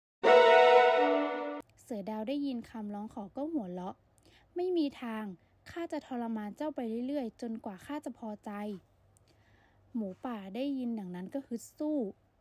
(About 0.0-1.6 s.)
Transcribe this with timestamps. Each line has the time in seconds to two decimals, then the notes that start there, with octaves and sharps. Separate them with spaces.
0.25 A#4 B4 E5 F#5 A#5
1.00 D4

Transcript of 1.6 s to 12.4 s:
เสือดาวได้ยินคำร้องขอก็หัวเราะไม่มีทางข้าจะทรมานเจ้าไปเรื่อยๆ จนกว่าข้าจะพอใจหมูป่าได้ยินดังนั้นก็ฮึดสู้